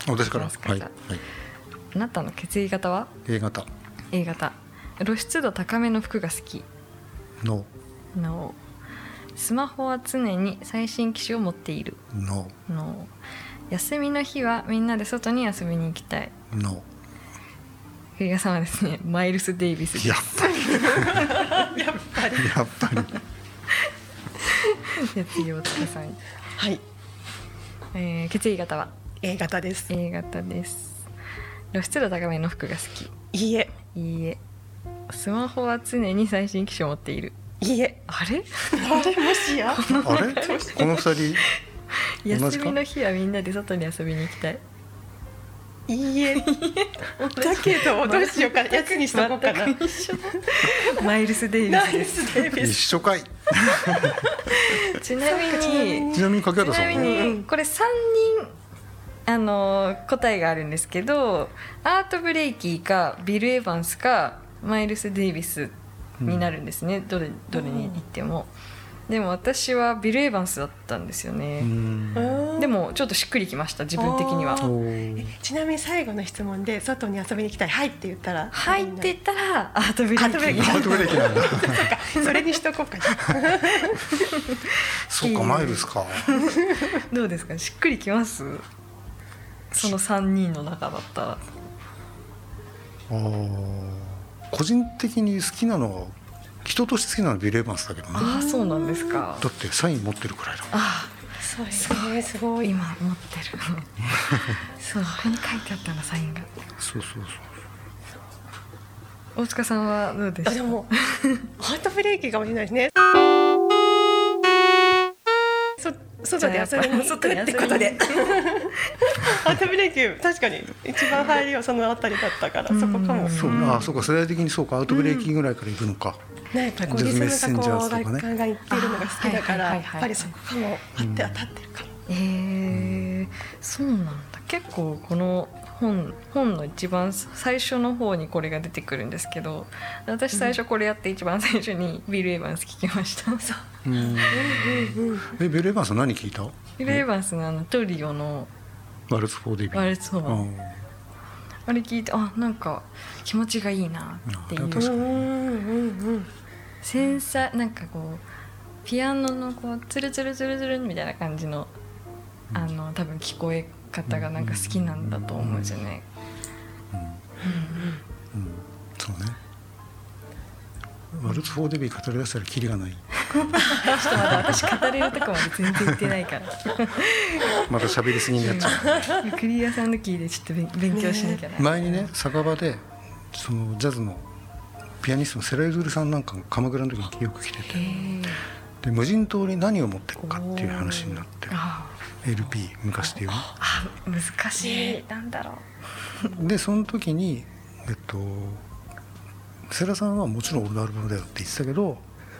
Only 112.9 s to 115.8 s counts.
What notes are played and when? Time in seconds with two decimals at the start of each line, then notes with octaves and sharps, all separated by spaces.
112.96 F#4 D#6 F#6 G6
113.14 D4 F4 G4 F#5
113.70 G#4
114.44 F#4
115.27 A#4